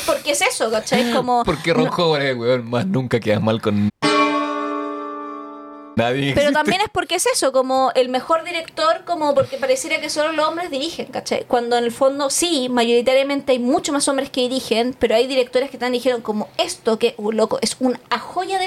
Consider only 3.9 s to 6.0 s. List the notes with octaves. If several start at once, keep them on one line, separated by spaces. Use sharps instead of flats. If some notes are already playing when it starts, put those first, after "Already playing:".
A3 D4 G#4